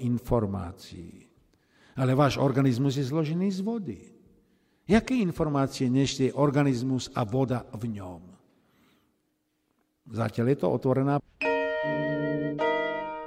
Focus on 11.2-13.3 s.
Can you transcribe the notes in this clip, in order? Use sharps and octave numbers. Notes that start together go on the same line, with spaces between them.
C#4 A#4 D#5 D#7
D#2 D3
G1 D#4 A#4 E5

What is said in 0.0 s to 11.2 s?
informácií. Ale váš organizmus je zložený z vody. Jaké informácie nesie organizmus a voda v ňom? Zatiaľ je to otvorená